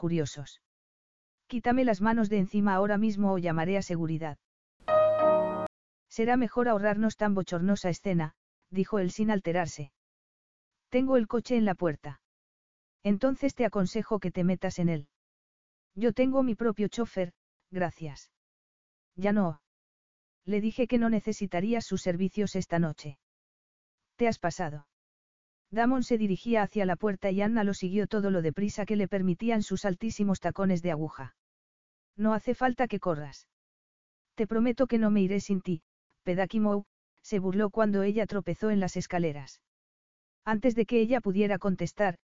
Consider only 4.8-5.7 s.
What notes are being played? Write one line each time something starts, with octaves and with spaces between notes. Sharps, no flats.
A2 D#5
F#3 A3 D#4 D#5
A2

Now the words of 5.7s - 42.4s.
Será mejor ahorrarnos tan bochornosa escena, dijo él sin alterarse. Tengo el coche en la puerta. Entonces te aconsejo que te metas en él. Yo tengo mi propio chofer, gracias. Ya no. Le dije que no necesitarías sus servicios esta noche. Te has pasado. Damon se dirigía hacia la puerta y Anna lo siguió todo lo deprisa que le permitían sus altísimos tacones de aguja. No hace falta que corras. Te prometo que no me iré sin ti, Pedakimou, se burló cuando ella tropezó en las escaleras. Antes de que ella pudiera contestar,